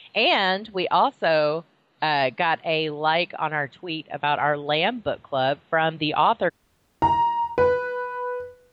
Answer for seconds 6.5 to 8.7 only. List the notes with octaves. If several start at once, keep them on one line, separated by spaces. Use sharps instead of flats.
A#5
B4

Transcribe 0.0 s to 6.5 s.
And we also uh, got a like on our tweet about our Lamb book club from the author